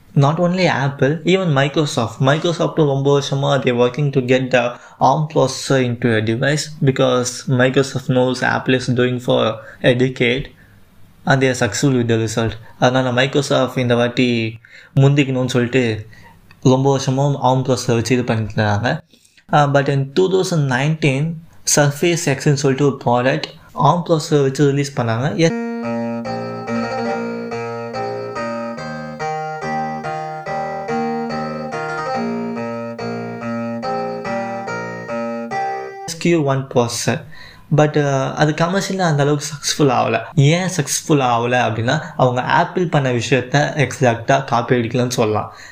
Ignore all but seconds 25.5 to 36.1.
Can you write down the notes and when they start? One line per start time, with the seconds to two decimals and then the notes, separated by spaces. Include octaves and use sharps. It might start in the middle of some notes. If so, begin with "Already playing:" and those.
Already playing: A#3
25.83 A#2
26.25 A#1 C4
26.67 A#2 A#3
26.75 C4
26.83 A#3
26.90 C4
26.98 A#3
27.05 G3
27.09 A#1 A#3
27.51 A#2 A#3
27.94 A#1 C4
28.36 A#2 D#4
28.78 D#2 C5
29.20 D#3 A#4
29.62 D#2 G4
30.04 D#3 F4
30.46 D#2 G3
30.88 D#3 A#3
31.30 D#2 C4
31.72 D#3 F4
31.89 F4
31.98 D#4
32.06 C4
32.14 A#1 A#3
32.56 A#2
32.99 A#1 A#3
33.41 A#2
33.83 A#1 C4
34.25 A#2 G3
34.67 A#1 A#4
35.09 A#2
35.51 C2 G4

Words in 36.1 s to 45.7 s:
எஸ்கியூ ஒன் ப்ராசஸர் பட் அது கமர்ஷியலாக அந்த அளவுக்கு சக்ஸஸ்ஃபுல் ஆகலை. ஏன் சக்ஸஸ்ஃபுல் ஆகலை அப்படின்னா அவங்க ஆப்பிள் பண்ண விஷயத்த எக்ஸாக்டாக காப்பி அடிக்கலன்னு சொல்லலாம்.